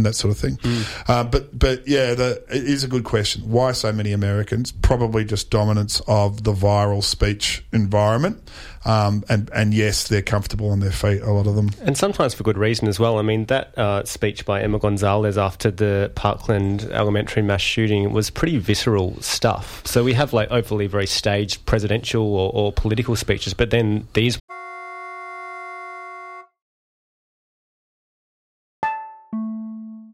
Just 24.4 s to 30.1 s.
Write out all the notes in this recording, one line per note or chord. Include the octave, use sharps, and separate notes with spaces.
F#4 F5
A5
A3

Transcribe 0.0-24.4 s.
that sort of thing. Mm. Uh, but but yeah, the, it is a good question. Why so many Americans? Probably just dominance of the viral speech environment. Um, and and yes, they're comfortable on their feet. A lot of them, and sometimes for good reason as well. I mean, that uh, speech by Emma Gonzalez after the Parkland elementary mass shooting was pretty visceral stuff. So we have like overly very staged presidential or, or political speeches, but then these